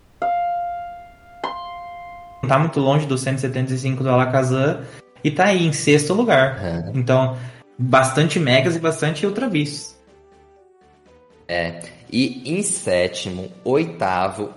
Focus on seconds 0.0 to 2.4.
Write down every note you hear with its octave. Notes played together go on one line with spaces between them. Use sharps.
F5
C6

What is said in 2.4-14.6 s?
está muito longe dos 175 do Alakazam, e tá aí em sexto lugar. É. Então, bastante Megas e bastante Ultra Beasts. É. E em sétimo, oitavo